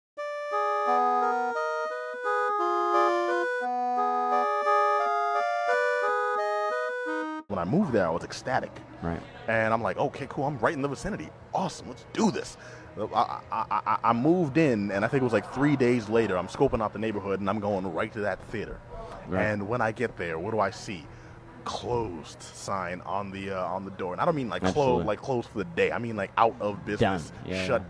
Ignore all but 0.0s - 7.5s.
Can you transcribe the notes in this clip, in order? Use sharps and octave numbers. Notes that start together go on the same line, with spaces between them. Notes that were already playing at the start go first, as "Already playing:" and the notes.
D5
G#4
B3
A#4
D#5
B4
G#4
F4
D5
B4
B3
G#4
D5
G#4
F5
D5
B4
G#4
D#5
B4
D#4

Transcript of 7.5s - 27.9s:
When I moved there, I was ecstatic. Right. And I'm like, okay, cool. I'm right in the vicinity. Awesome. Let's do this. I, I, I, I moved in, and I think it was like three days later. I'm scoping out the neighborhood, and I'm going right to that theater. Right. And when I get there, what do I see? Closed sign on the uh, on the door, and I don't mean like closed, like closed for the day. I mean like out of business, Yeah, shut yeah.